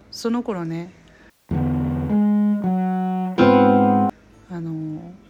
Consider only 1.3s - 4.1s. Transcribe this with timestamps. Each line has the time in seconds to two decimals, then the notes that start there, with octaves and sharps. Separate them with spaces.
1.51 E2 D3 B3
2.10 G#3
2.64 F#3
3.38 G#2 G#3 B3 C4 F4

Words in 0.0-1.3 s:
その頃ね